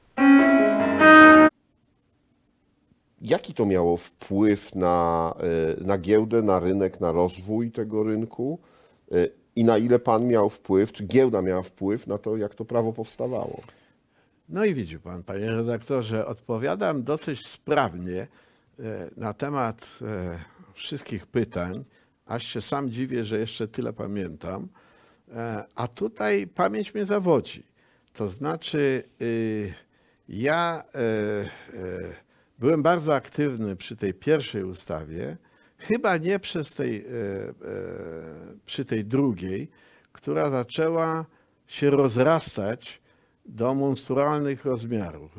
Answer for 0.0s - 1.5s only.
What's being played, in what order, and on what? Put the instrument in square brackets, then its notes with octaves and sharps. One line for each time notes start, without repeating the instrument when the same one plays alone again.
[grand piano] C4 [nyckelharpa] C#4
[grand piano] E4
G#3
F#2
[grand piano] F#3 [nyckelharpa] D#4
[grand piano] D#2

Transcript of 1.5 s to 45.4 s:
Jaki to miało wpływ na, na giełdę, na rynek, na rozwój tego rynku i na ile pan miał wpływ, czy giełda miała wpływ na to, jak to prawo powstawało? No i widzi pan, panie redaktorze, odpowiadam dosyć sprawnie e, na temat e, wszystkich pytań, aż się sam dziwię, że jeszcze tyle pamiętam. A tutaj pamięć mnie zawodzi. To znaczy, y, ja byłem bardzo aktywny przy tej pierwszej ustawie, chyba nie przez tej, e, e, przy tej drugiej, która zaczęła się rozrastać do monstrualnych rozmiarów,